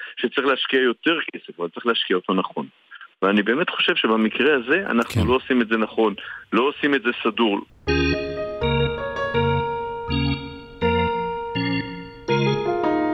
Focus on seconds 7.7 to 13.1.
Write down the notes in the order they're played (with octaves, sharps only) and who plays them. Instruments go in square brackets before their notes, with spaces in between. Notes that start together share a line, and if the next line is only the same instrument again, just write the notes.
[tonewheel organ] D#2 D#3 C#4 F4 [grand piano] G#4
[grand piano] D#5
D#5
[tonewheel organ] C#2 C#3 A#3 [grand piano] A#4
[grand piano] A#4
C#5
C#5
[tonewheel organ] F2 C#3 A#3 [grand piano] A#4
[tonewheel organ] D#2 C#3 A#3 C#4
[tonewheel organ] F2 F3 A#3 [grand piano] A#4
[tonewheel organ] A#2 F3 C#4
[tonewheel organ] C#3 G#3 F4 [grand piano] A#4
[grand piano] G#4
F4
D#4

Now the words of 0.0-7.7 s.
שצריך להשקיע יותר כסף, אבל צריך להשקיע אותו נכון. ואני באמת חושב שבמקרה הזה אנחנו כן. לא עושים את זה נכון, לא עושים את זה סדור.